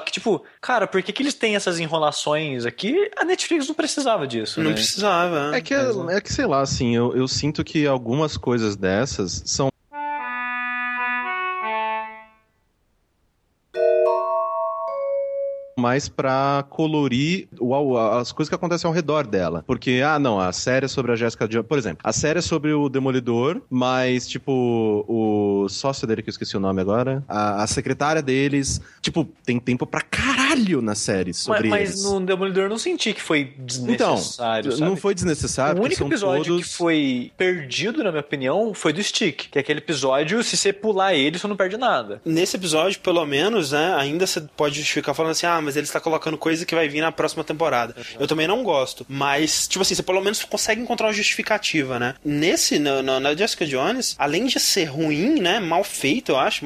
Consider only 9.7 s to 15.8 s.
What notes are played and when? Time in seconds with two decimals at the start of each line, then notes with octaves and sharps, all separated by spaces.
9.93 D4
10.19 B3
10.98 B3
11.24 F#4
11.62 A3
13.74 F#4 A#4 D#5 E5
14.06 E5 A#5 C6 C#6
14.88 C#5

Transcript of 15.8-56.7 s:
mais pra colorir o, as coisas que acontecem ao redor dela. Porque, ah, não, a série é sobre a Jessica Jones. Por exemplo, a série é sobre o Demolidor, mas, tipo, o sócio dele, que eu esqueci o nome agora, a, a secretária deles, tipo, tem tempo pra caralho na série Mas, sobre mas eles. no Demolidor eu não senti que foi Então, desnecessário, sabe? não foi desnecessário. O único são episódio todos... que foi perdido, na minha opinião, foi do Stick. Que é aquele episódio, se você pular ele, você não perde nada. Nesse episódio, pelo menos, né, ainda você pode justificar falando assim, ah, mas ele está colocando coisa que vai vir na próxima temporada. Eu também não gosto, mas, tipo assim, você pelo menos consegue encontrar uma justificativa, né? Nesse, na, na, na Jessica Jones, além de ser ruim, né, mal feito, eu acho,